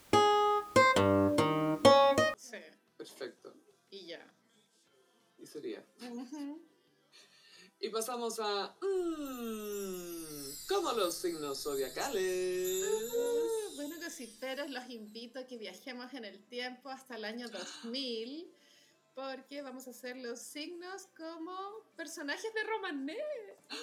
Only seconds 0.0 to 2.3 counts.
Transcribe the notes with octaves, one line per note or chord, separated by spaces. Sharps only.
G#4
C5
G2
D#3
C#4
D#5